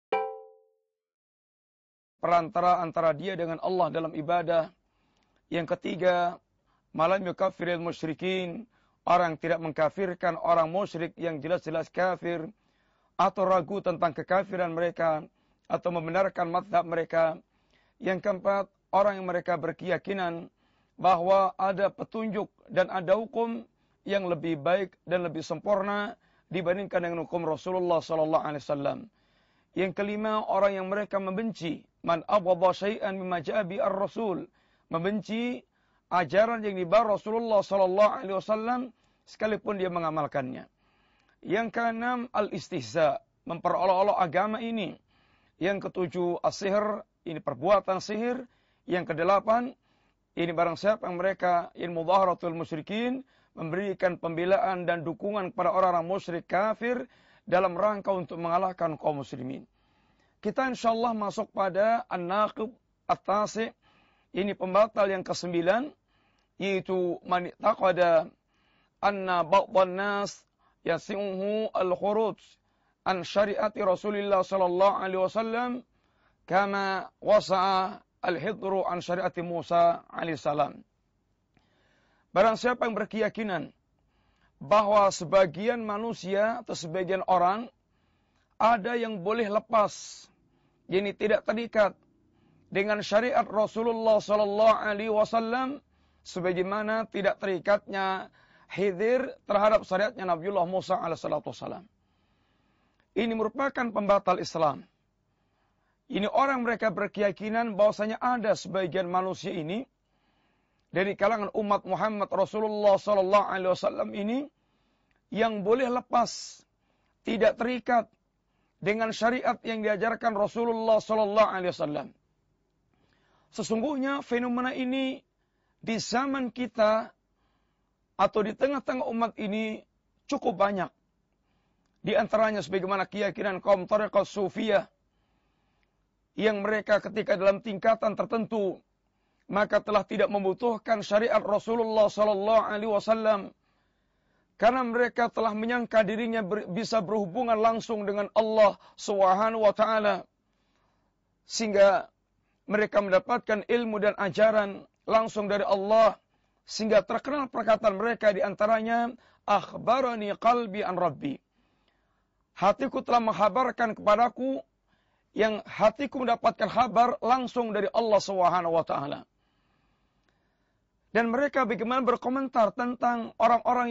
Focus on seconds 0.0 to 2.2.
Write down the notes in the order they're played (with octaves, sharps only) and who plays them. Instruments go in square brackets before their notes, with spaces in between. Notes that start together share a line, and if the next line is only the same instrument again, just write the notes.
[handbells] A4 C5 G5 B5 D7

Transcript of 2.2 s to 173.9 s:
perantara antara dia dengan Allah dalam ibadah. Yang ketiga, malam yukafiril musyrikin, orang tidak mengkafirkan orang musyrik yang jelas-jelas kafir atau ragu tentang kekafiran mereka atau membenarkan madhab mereka yang keempat, orang yang mereka berkeyakinan bahwa ada petunjuk dan ada hukum yang lebih baik dan lebih sempurna dibandingkan dengan hukum Rasulullah sallallahu alaihi wasallam. Yang kelima, orang yang mereka membenci man abghadha syai'an mimma ja'a ar-rasul, membenci ajaran yang dibawa Rasulullah sallallahu alaihi wasallam sekalipun dia mengamalkannya. Yang keenam, al-istihza, memperolok-olok agama ini. Yang ketujuh, as-sihr, ini perbuatan sihir. Yang kedelapan, ini barang siapa yang mereka in mudhaharatul musyrikin memberikan pembelaan dan dukungan kepada orang-orang musyrik kafir dalam rangka untuk mengalahkan kaum muslimin. Kita insyaallah masuk pada an-naqib. Ini pembatal yang kesembilan yaitu man taqada anna ba'dhan nas yasi'uhu al-khuruj an syariati Rasulullah sallallahu alaihi wasallam kama wasa'a al-hidru an syariati Musa alaihissalam. Barang siapa yang berkeyakinan bahwa sebagian manusia atau sebagian orang ada yang boleh lepas, yakni tidak terikat dengan syariat Rasulullah sallallahu alaihi wasallam sebagaimana tidak terikatnya Khidir terhadap syariatnya Nabiullah Musa alaihissalam. Ini merupakan pembatal Islam. Ini orang mereka berkeyakinan bahwasanya ada sebagian manusia ini dari kalangan umat Muhammad Rasulullah sallallahu alaihi wasallam ini yang boleh lepas tidak terikat dengan syariat yang diajarkan Rasulullah sallallahu alaihi wasallam. Sesungguhnya fenomena ini di zaman kita atau di tengah-tengah umat ini cukup banyak. Di antaranya sebagaimana keyakinan kaum Tariqah Sufiyah yang mereka ketika dalam tingkatan tertentu maka telah tidak membutuhkan syariat Rasulullah sallallahu alaihi wasallam. Karena mereka telah menyangka dirinya ber, bisa berhubungan langsung dengan Allah Subhanahu wa taala. Sehingga mereka mendapatkan ilmu dan ajaran langsung dari Allah. Sehingga terkenal perkataan mereka di antaranya akhbarani qalbi an rabbi. Hatiku telah menghabarkan kepadaku yang hatiku mendapatkan kabar langsung dari Allah Subhanahu wa taala. Dan mereka bagaimana berkomentar tentang orang-orang